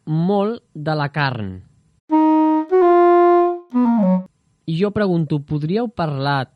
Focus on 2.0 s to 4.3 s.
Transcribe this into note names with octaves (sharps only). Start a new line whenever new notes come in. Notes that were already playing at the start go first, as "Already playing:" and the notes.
D#4
F#4
F4
B3
A#3
G#3
F#3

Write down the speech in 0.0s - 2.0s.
molt de la carn.